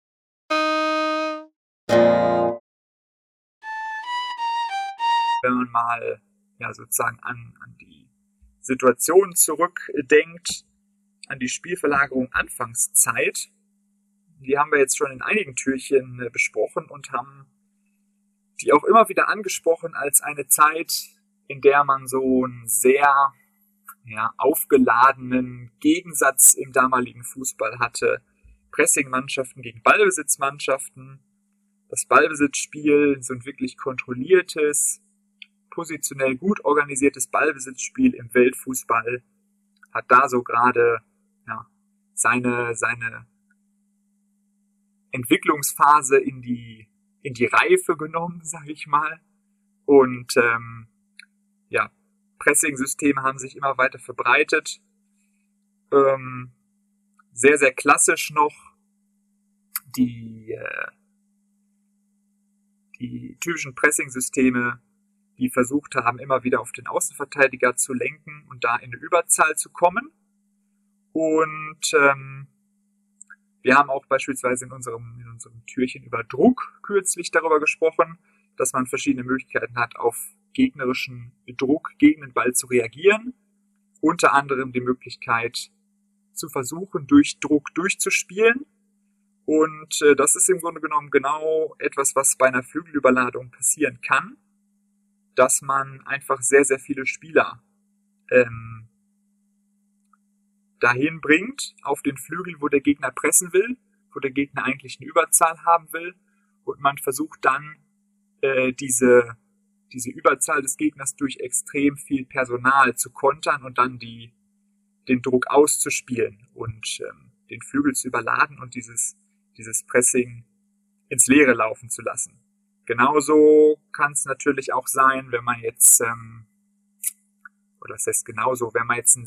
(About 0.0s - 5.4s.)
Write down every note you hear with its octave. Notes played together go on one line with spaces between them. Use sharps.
D#4
F2 A#2 F3 G#3
A5
B5
A#5
G5
A#5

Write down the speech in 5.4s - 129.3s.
wenn man mal ja sozusagen an, an die Situation zurückdenkt, an die Spielverlagerung Anfangszeit, die haben wir jetzt schon in einigen Türchen äh, besprochen und haben die auch immer wieder angesprochen als eine Zeit, in der man so ein sehr ja, aufgeladenen Gegensatz im damaligen Fußball hatte. Pressing-Mannschaften gegen Ballbesitzmannschaften. Das Ballbesitzspiel, so ein wirklich kontrolliertes, positionell gut organisiertes Ballbesitzspiel im Weltfußball hat da so gerade ja, seine, seine Entwicklungsphase in die, in die Reife genommen, sage ich mal. Und ähm, ja, Pressing-Systeme haben sich immer weiter verbreitet. Ähm, sehr, sehr klassisch noch die, äh, die typischen Pressing-Systeme, die versucht haben, immer wieder auf den Außenverteidiger zu lenken und da in eine Überzahl zu kommen. Und ähm, wir haben auch beispielsweise in unserem, in unserem Türchen über Druck kürzlich darüber gesprochen, dass man verschiedene Möglichkeiten hat, auf gegnerischen Druck gegen den Ball zu reagieren. Unter anderem die Möglichkeit zu versuchen, durch Druck durchzuspielen. Und äh, das ist im Grunde genommen genau etwas, was bei einer Flügelüberladung passieren kann, dass man einfach sehr, sehr viele Spieler ähm, dahin bringt, auf den Flügel, wo der Gegner pressen will, wo der Gegner eigentlich eine Überzahl haben will. Und man versucht dann äh, diese, diese Überzahl des Gegners durch extrem viel Personal zu kontern und dann die, den Druck auszuspielen und ähm, den Flügel zu überladen und dieses, dieses Pressing ins Leere laufen zu lassen. Genauso kann es natürlich auch sein, wenn man jetzt, ähm, oder das heißt genauso, wenn man jetzt einen